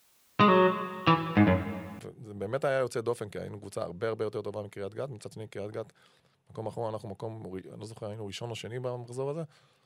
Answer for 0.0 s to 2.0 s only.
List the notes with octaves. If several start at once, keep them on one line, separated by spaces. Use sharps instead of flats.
G#3
F#3
E3
G#2
F#2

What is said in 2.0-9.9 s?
זה באמת היה יוצא דופן, כי היינו קבוצה הרבה הרבה יותר טובה מקריית גת, מצד שני קריית גת, מקום אחרון, אנחנו מקום, אני לא זוכר, היינו ראשון או שני במחזור הזה, אה,